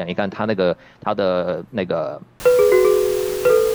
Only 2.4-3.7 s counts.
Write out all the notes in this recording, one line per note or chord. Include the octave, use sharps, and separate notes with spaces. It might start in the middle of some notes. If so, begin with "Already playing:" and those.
B4
G#4
F#4
G#4
B4
A4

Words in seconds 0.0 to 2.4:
你看他那个他的那个